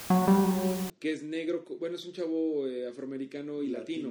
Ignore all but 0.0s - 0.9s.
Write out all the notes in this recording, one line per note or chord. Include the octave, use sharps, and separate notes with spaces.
F#3
G3
F#3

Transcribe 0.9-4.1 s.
que es negro, bueno, es un chavo eh, afroamericano y latino.